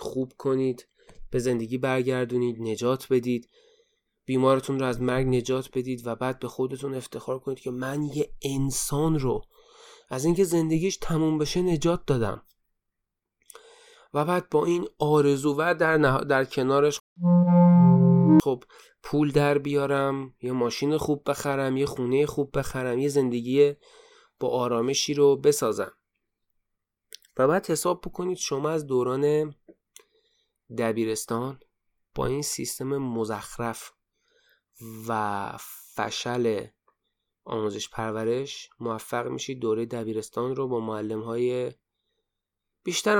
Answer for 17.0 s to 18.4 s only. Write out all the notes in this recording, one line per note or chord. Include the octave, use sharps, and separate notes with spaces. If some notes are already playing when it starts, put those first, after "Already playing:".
F3
F3
C3
F3
D#4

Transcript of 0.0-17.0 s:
خوب کنید به زندگی برگردونید نجات بدید. بیمارتون رو از مرگ نجات بدید و بعد به خودتون افتخار کنید که من یه انسان رو از اینکه زندگیش تموم بشه نجات دادم. و بعد با این آرزو و در, در کنارش